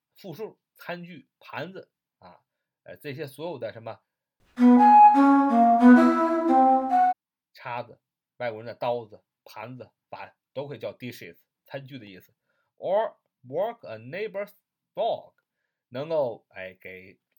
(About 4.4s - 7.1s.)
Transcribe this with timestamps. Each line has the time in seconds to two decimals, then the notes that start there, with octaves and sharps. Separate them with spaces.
4.58 B3
4.78 G#5
5.13 C#4
5.49 A#3
5.78 B3
5.96 E4
6.47 C4
6.90 F#5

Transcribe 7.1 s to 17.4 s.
叉子，外国人的刀子、盘子、碗都可以叫 dishes，餐具的意思。Or walk a neighbor's dog，能够哎给